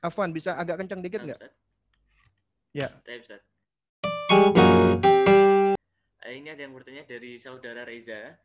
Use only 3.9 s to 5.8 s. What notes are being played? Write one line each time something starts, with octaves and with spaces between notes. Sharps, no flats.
D5
G3 G#3 G#5 C#6
A#1 F#2 A#3 D#4 F#4 G#5
C4 G4
G3 G4 C5 D5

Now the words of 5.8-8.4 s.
Eh, ini ada yang bertanya dari saudara Reza.